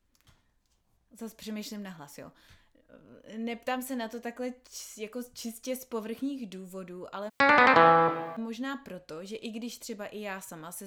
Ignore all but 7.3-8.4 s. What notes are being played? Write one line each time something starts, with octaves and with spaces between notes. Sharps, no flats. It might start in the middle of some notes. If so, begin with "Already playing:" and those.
C#4
D4
B3
C4
E3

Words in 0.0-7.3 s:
Zase přemýšlím na hlas, jo. Neptám se na to takhle jako čistě z povrchních důvodů, ale